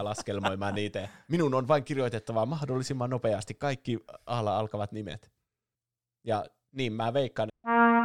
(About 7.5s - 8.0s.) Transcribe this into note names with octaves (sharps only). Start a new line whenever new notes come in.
A#3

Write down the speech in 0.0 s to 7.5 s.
laskelmoimaan niitä. Minun on vain kirjoitettava mahdollisimman nopeasti kaikki aalla alkavat nimet. Ja niin mä veikkaan,